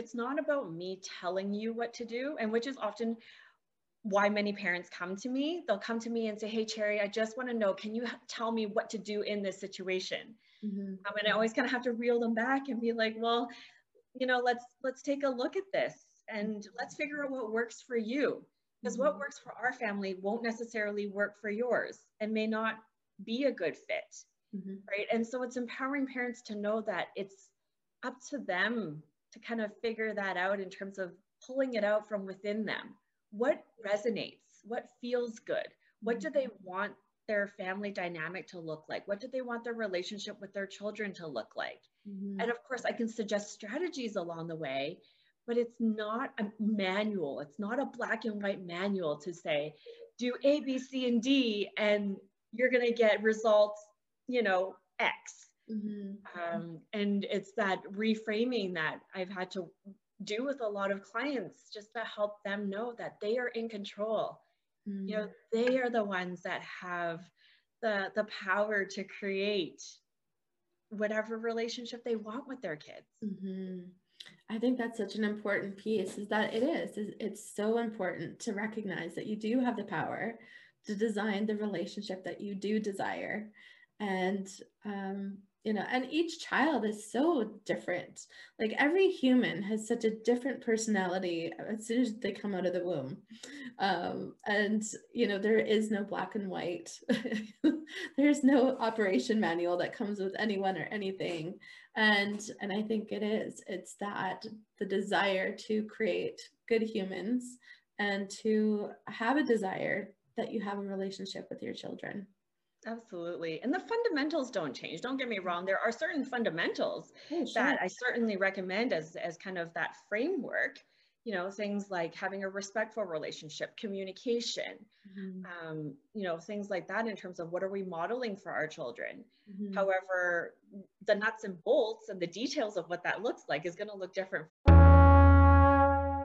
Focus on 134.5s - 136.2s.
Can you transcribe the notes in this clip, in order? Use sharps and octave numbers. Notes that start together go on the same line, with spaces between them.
E2 C#4